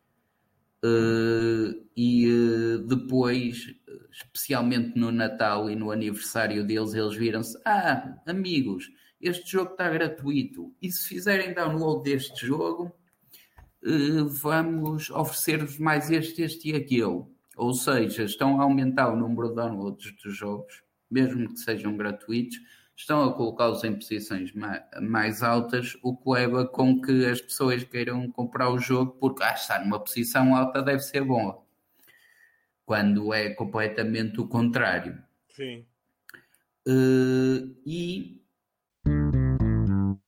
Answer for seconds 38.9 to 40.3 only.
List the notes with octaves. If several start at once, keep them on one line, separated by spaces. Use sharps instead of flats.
D2 D3
C2 C3
A1 A2
G2